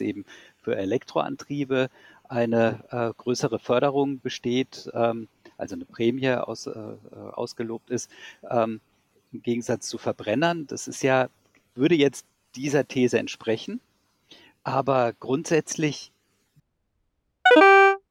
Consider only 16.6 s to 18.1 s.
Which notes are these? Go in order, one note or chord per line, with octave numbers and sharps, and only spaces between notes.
F#5
B4
D#4
G4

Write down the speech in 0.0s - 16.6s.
eben für Elektroantriebe eine äh, größere Förderung besteht, ähm, also eine Prämie aus, äh, ausgelobt ist, ähm, im Gegensatz zu Verbrennern. Das ist ja, würde jetzt dieser These entsprechen, aber grundsätzlich